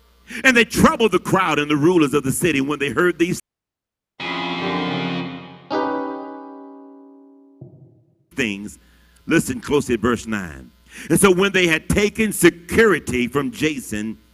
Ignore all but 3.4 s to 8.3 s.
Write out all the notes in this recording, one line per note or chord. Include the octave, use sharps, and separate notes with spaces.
F2 C#4 E4 G#4
F#2 D3 G4
C#3
C#4 D#4 G4 B4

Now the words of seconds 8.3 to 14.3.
things. Listen closely verse 9. And so when they had taken security from Jason